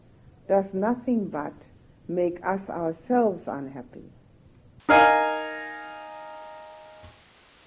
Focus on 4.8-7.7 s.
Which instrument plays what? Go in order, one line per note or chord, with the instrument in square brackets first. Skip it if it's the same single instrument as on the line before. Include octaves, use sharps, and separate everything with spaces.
[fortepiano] D#4 A#4 F5 G#5